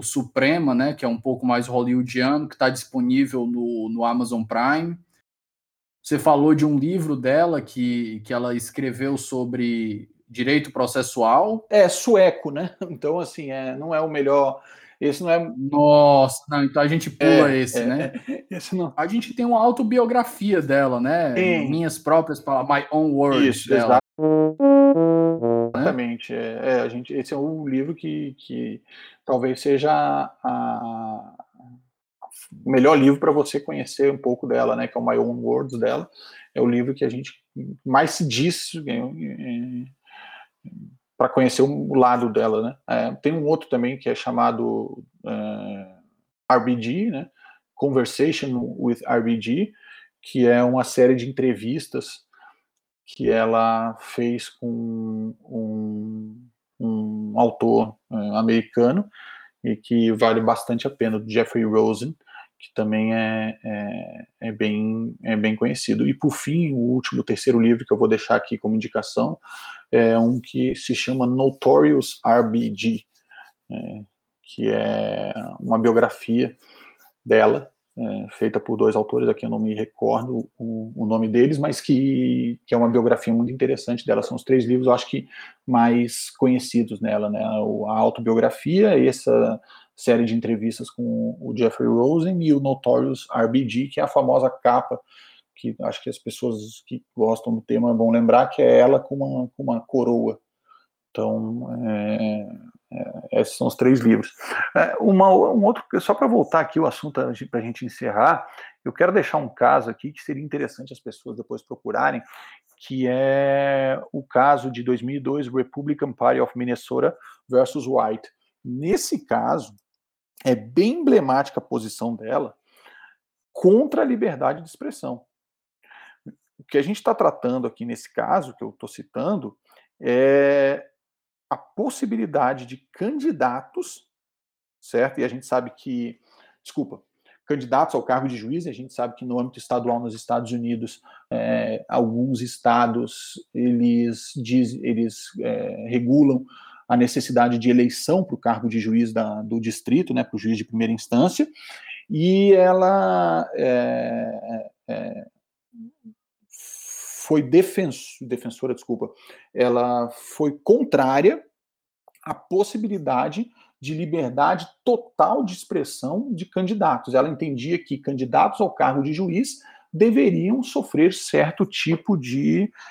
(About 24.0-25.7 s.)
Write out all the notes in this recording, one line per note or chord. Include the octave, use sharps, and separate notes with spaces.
D#3
C#4
E3
A#2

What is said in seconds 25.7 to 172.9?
né? exatamente. Né? É, a gente, esse é um livro que, que talvez seja a, o melhor livro para você conhecer um pouco dela, né? Que é o My Own Words dela. É o livro que a gente mais se diz é, é, para conhecer o lado dela, né? É, tem um outro também que é chamado é, RBG, né? Conversation with RBG, que é uma série de entrevistas que ela fez com um, um autor uh, americano e que vale bastante a pena, do Jeffrey Rosen, que também é, é, é, bem, é bem conhecido. E por fim, o último, terceiro livro que eu vou deixar aqui como indicação é um que se chama Notorious RBG, é, que é uma biografia dela, é, feita por dois autores, aqui eu não me recordo o, o, nome deles, mas que, que é uma biografia muito interessante dela. São os três livros, eu acho que mais conhecidos nela, né? A autobiografia, essa série de entrevistas com o Jeffrey Rosen e o Notorious RBG, que é a famosa capa que acho que as pessoas que gostam do tema vão lembrar que é ela com uma, com uma coroa. Então, é, é, esses são os três livros. É, uma, um outro, só para voltar aqui o assunto para a gente encerrar, eu quero deixar um caso aqui que seria interessante as pessoas depois procurarem, que é o caso de 2002 Republican Party of Minnesota versus White. Nesse caso, é bem emblemática a posição dela contra a liberdade de expressão. O que a gente está tratando aqui nesse caso, que eu estou citando, é a possibilidade de candidatos, certo? E a gente sabe que, desculpa, candidatos ao cargo de juiz, a gente sabe que no âmbito estadual nos Estados Unidos, é, alguns estados eles, diz, eles é, regulam a necessidade de eleição para o cargo de juiz da, do distrito, né, para o juiz de primeira instância, e ela é, é foi defensora, desculpa, ela foi contrária à possibilidade de liberdade total de expressão de candidatos. Ela entendia que candidatos ao cargo de juiz deveriam sofrer certo tipo de